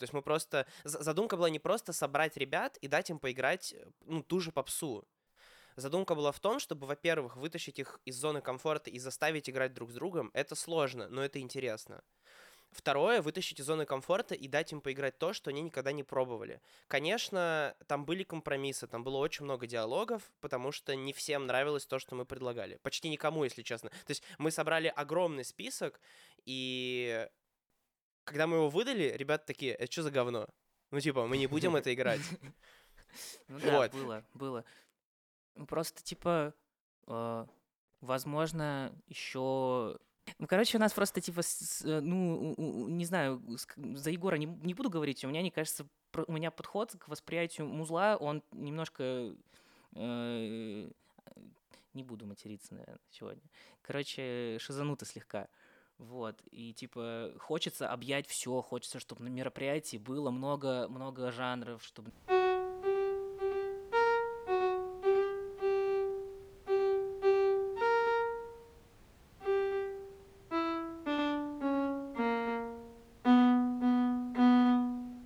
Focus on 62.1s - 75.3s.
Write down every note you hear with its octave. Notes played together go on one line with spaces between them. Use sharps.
F#4
G4
G4
A#4
F#4
G4
G4
G4
G4
A#4
G4
E4
D4
C#4
A#3
B3
B3
B3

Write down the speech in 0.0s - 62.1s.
То есть мы просто... Задумка была не просто собрать ребят и дать им поиграть, э, ну, ту же попсу. Задумка была в том, чтобы, во-первых, вытащить их из зоны комфорта и заставить играть друг с другом. Это сложно, но это интересно. Второе, вытащить из зоны комфорта и дать им поиграть то, что они никогда не пробовали. Конечно, там были компромиссы, там было очень много диалогов, потому что не всем нравилось то, что мы предлагали. Почти никому, если честно. То есть мы собрали огромный список, и когда мы его выдали, ребята такие, это что за говно? Ну, типа, мы не будем это играть. Ну да, было, было. Ну, просто, типа, э, возможно, еще... Ну, короче, у нас просто, типа, с, э, ну, не знаю, за Егора не, не буду говорить, у меня, мне кажется, у меня подход к восприятию музла, он немножко... Э, не буду материться, наверное, сегодня. Короче, шизануто слегка. Вот, и типа хочется объять все, хочется, чтобы на мероприятии было много, много жанров, чтобы